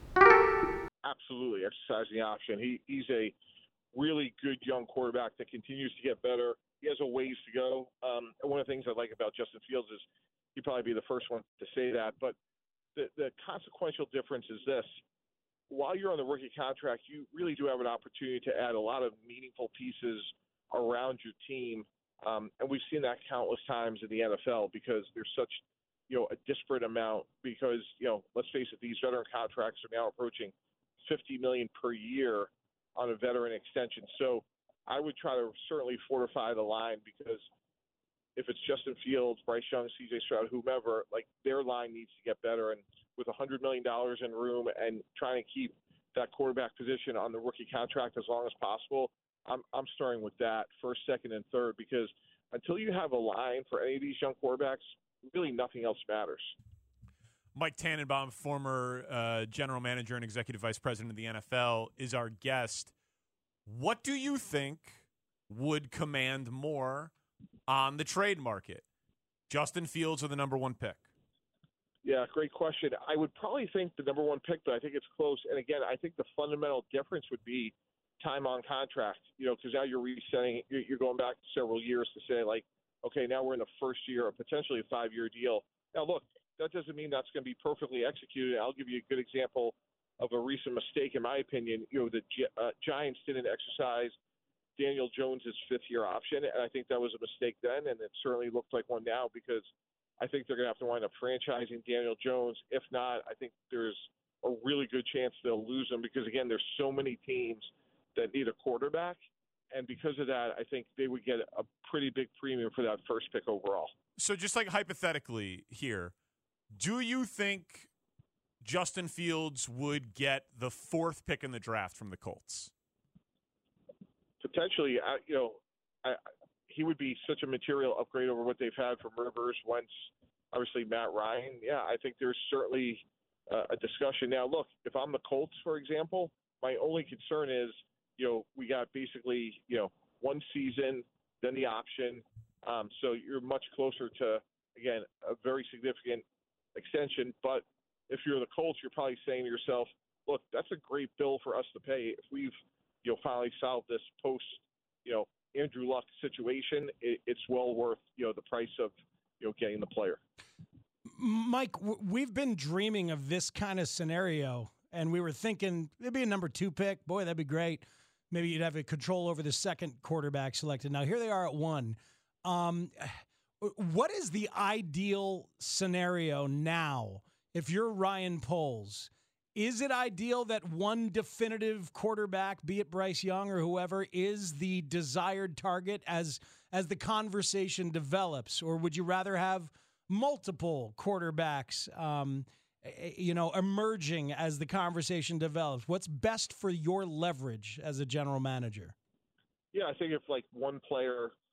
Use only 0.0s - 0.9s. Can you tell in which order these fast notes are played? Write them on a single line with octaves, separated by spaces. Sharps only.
F#4 G4 A#4 A4